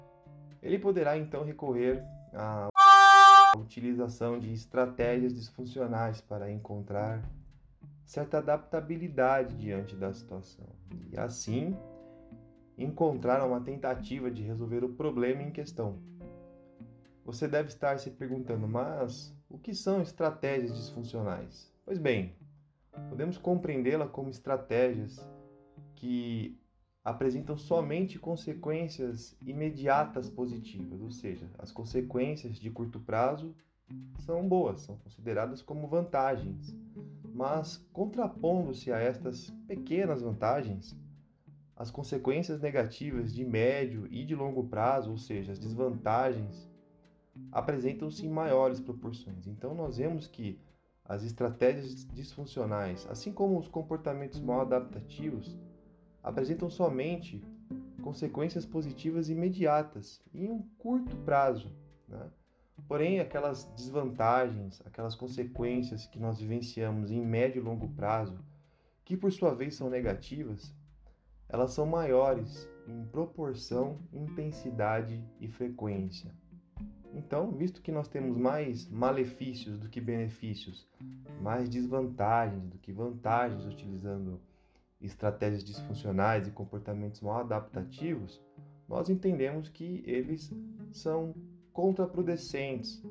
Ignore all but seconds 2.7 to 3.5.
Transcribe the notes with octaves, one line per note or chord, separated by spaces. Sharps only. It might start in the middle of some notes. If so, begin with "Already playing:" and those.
G5 D6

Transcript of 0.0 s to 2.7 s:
ele poderá então recorrer à